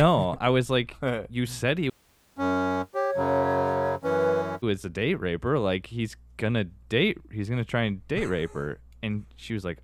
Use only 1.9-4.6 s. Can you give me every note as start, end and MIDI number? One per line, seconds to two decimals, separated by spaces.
2.38 2.82 42
2.38 2.82 61
2.95 3.11 67
2.95 3.96 73
3.16 3.95 42
3.16 3.95 49
3.16 3.95 54
4.04 4.55 42
4.04 4.55 52
4.04 4.55 61
4.04 4.40 71